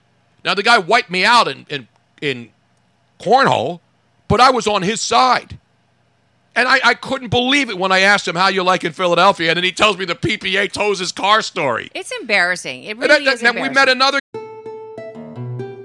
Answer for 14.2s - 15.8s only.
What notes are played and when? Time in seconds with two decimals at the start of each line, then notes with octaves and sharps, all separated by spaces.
14.34 A4
14.66 A4
14.98 E5
15.15 D#2
15.36 B2
15.59 G4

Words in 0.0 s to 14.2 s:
Now, the guy wiped me out in, in, in cornhole, but I was on his side. And I, I couldn't believe it when I asked him how you like in Philadelphia, and then he tells me the PPA tows his car story. It's embarrassing. It And really then- is then we met another.